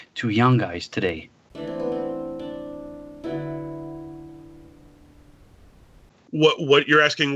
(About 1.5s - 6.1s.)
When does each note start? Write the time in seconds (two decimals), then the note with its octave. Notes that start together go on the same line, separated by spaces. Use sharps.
1.55 E3 A3 D4
1.67 C4
1.80 B3
1.92 C4
2.39 D4
3.24 D3 F#3 B3 E4